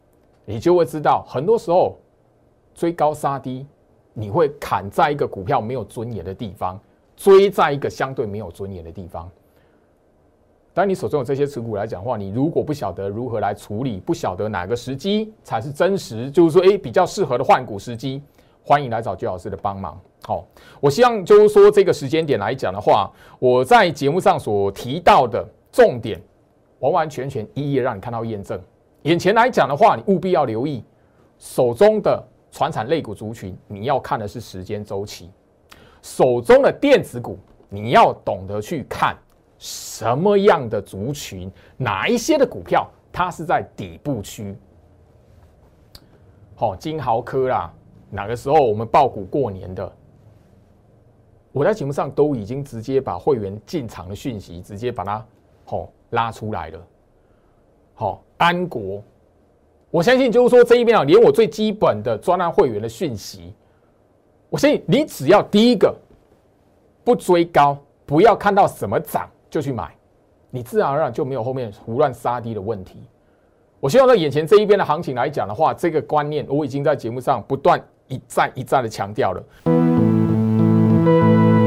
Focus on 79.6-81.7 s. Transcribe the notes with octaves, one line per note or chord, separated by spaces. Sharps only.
E3 B3
A2
A2
E3
E3
B4
A2